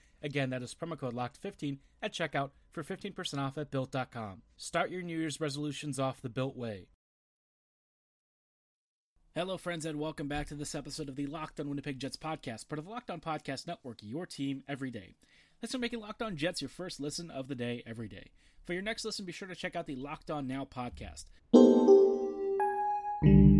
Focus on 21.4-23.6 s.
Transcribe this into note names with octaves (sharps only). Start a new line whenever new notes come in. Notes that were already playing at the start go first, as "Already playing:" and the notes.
A#3 B3 D#4 G4 A4 C5
G4
G#5
C2 D3 D#3 G3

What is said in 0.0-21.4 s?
Again, that is promo code LOCKED15 at checkout for 15% off at built.com. Start your New Year's resolutions off the built way. Hello, friends, and welcome back to this episode of the Locked on Winnipeg Jets podcast, part of the Locked on Podcast Network, your team every day. Thanks for making Locked On Jets your first listen of the day every day. For your next listen, be sure to check out the Locked On Now podcast,